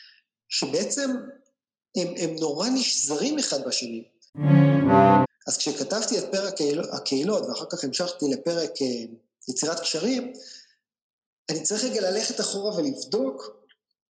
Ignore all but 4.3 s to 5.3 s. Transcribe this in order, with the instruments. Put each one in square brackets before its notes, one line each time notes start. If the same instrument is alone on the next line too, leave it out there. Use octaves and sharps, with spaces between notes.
[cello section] D3 F3 C#4
[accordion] G2 [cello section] C3 C4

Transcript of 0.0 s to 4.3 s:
שבעצם הם, הם נורא נשזרים אחד בשני.